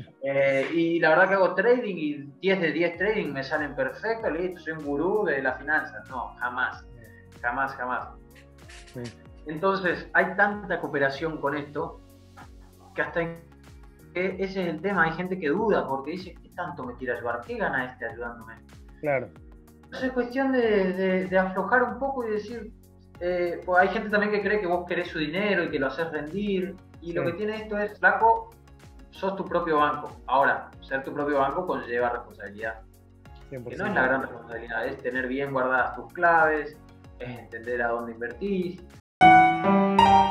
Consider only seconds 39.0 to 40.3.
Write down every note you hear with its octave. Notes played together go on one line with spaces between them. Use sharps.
E3 F#5
G3
A#5
G5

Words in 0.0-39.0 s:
eh, y la verdad que hago trading y 10 de 10 trading me salen perfectos, listo, soy un gurú de la finanza, no, jamás, jamás, jamás. Entonces, hay tanta cooperación con esto que hasta en ese es el tema, hay gente que duda porque dice, ¿qué tanto me quiere ayudar? ¿Qué gana este ayudándome? Claro. Entonces es cuestión de, aflojar un poco y decir, eh, pues hay gente también que cree que vos querés su dinero y que lo haces rendir, y lo que tiene esto es, flaco, sos tu propio banco. Ahora, ser tu propio banco conlleva responsabilidad. Que no es la gran responsabilidad, es tener bien guardadas tus claves, es entender a dónde invertís,